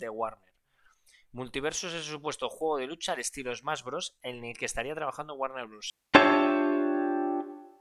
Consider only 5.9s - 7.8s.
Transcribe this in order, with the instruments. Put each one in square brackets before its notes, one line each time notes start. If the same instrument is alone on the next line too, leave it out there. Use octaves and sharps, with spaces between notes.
[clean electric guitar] D4 F4 G4 C#5 E5 A5